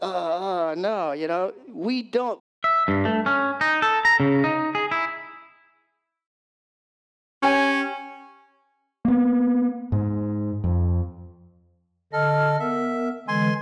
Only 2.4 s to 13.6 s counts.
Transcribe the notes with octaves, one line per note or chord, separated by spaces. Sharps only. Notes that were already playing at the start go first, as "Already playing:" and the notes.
E5
G2
A3
C#4
D#4
A4
A#5
C#3
D#4
G#4
E4
C#4 G4 C#5 G#5
A#3 B3
G#2
F2
D3 A4 D#5 F6
B3 A#4 E5
D3 E3 G#3 G#5 C6